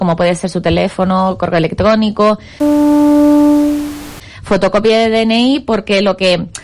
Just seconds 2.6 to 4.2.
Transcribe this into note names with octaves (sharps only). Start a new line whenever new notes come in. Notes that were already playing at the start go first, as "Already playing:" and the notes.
Already playing: D4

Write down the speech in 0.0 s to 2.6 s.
como puede ser su teléfono, correo electrónico,